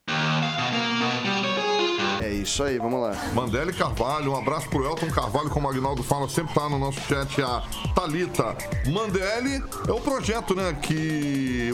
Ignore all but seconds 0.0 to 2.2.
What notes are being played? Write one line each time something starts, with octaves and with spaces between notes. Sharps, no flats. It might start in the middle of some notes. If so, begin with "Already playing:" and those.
D#2
F5
B2
A#3
B2
G3
C#5
G#4
F4
G2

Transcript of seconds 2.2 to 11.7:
É isso aí, vamos lá. Mandele Carvalho, um abraço pro Elton Carvalho, como o Agnaldo fala, sempre tá no nosso chat a Talita. Mandele é o projeto, né, que